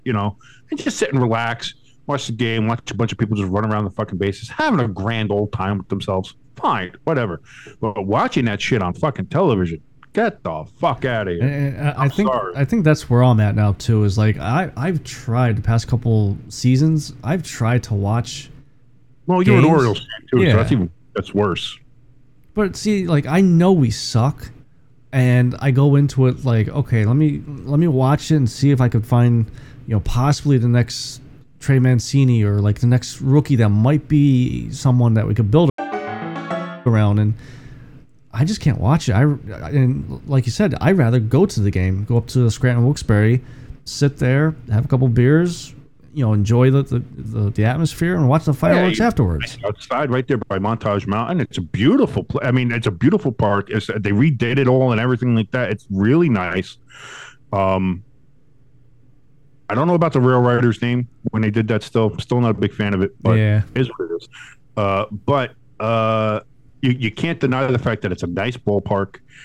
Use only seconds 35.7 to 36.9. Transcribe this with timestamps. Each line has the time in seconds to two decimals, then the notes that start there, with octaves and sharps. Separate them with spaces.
35.78 D4 G5
35.92 G#3 F#5
36.07 A2
36.22 E3
36.36 C#4
36.50 F3 E5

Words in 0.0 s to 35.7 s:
You know, and just sit and relax watch the game, watch a bunch of people just run around the fucking bases, having a grand old time with themselves. Fine, whatever. But watching that shit on fucking television, get the fuck out of here. I, I think sorry. I think that's where I'm at now too. Is like I I've tried the past couple seasons. I've tried to watch, well, you're an? Orioles fan too, Yeah. so that's even that's worse. but see, like I know we suck, and I go into it like, okay, let me let me watch it and see if I could find, you know, possibly the next Trey Mancini or like the next rookie that might be someone that we could build